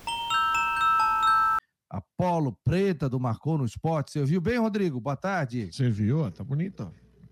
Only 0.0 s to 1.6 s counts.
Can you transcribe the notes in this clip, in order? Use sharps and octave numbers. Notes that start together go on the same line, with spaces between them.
A#5 G7
E6 G6 F7
A#5 E7
E6 G6
A5
E6 G6